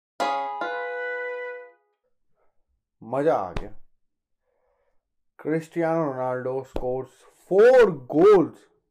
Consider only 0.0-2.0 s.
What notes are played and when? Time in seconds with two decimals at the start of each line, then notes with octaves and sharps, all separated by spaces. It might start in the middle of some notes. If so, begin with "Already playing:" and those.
0.20 C#4 G#4 C#5 F5 B5 D#6
0.61 F4 B4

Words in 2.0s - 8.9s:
मज़ा आ गया। Cristiano Ronaldo scores four goals